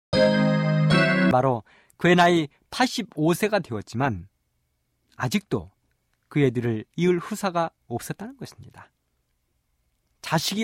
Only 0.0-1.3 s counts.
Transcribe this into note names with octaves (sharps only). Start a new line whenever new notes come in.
D#3 G#3 C4 C5 D#5
F#3 C4 E4 C#5 E5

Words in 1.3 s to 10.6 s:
바로 그의 나이 85세가 되었지만 아직도 그의 들을 이을 후사가 없었다는 것입니다. 자식이